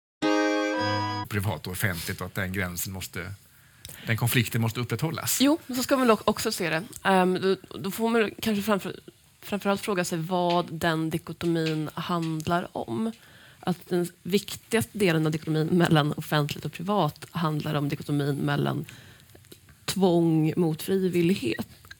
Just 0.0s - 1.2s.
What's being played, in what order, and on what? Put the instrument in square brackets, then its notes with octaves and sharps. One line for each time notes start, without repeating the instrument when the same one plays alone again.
[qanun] D#4 [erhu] G#4 [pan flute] C5 [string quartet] C#6 D6
[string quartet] G#2 B3 G#6 [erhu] B5